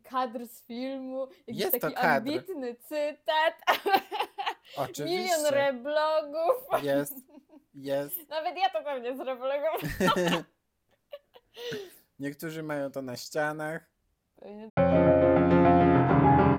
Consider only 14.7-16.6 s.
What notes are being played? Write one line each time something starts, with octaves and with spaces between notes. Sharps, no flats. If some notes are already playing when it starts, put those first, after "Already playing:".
F2 C#5
C#3 F3 D#5
F2 D#5
C#3 F3
F2
C#3 F3
F2 F5
C#3 F3
F1
D#2 C#3 G3
F1 G#5
C#3 G3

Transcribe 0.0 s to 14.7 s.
kadr z filmu, jakiś Jest taki ambitny cytat, Oczywiście. milion reblogów. Jest, jest. Nawet ja to pewnie zreblogowałam. Niektórzy mają to na ścianach. Pewnie